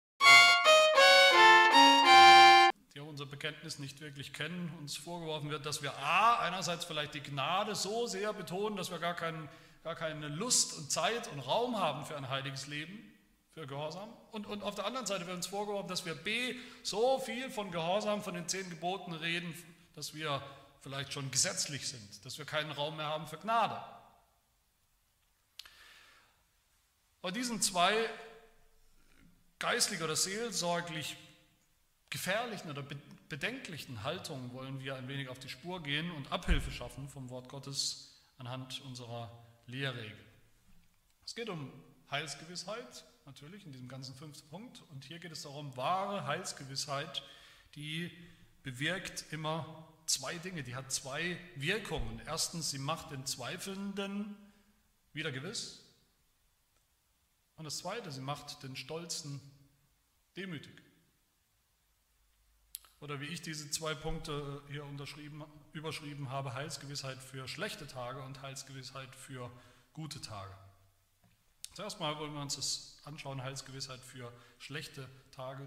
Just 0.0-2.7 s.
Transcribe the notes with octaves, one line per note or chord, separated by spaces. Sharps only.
F5 C#6
D#5
C#5 F#5
F4 A4
C#4 A#5
F4 G5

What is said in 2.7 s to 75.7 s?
die auch unser Bekenntnis nicht wirklich kennen, uns vorgeworfen wird, dass wir a, einerseits vielleicht die Gnade so sehr betonen, dass wir gar, kein, gar keine Lust und Zeit und Raum haben für ein heiliges Leben, für Gehorsam. Und, und auf der anderen Seite wird uns vorgeworfen, dass wir b, so viel von Gehorsam, von den zehn Geboten reden, dass wir vielleicht schon gesetzlich sind, dass wir keinen Raum mehr haben für Gnade. Bei diesen zwei geistlich oder seelsorglich gefährlichen oder bedenklichen Haltungen wollen wir ein wenig auf die Spur gehen und Abhilfe schaffen vom Wort Gottes anhand unserer Lehrregel. Es geht um Heilsgewissheit, natürlich in diesem ganzen fünften Punkt. Und hier geht es darum, wahre Heilsgewissheit, die bewirkt immer zwei Dinge, die hat zwei Wirkungen. Erstens, sie macht den Zweifelnden wieder gewiss. Und das Zweite, sie macht den Stolzen demütig. Oder wie ich diese zwei Punkte hier unterschrieben, überschrieben habe, Heilsgewissheit für schlechte Tage und Heilsgewissheit für gute Tage. Zuerst mal wollen wir uns das anschauen, Heilsgewissheit für schlechte Tage.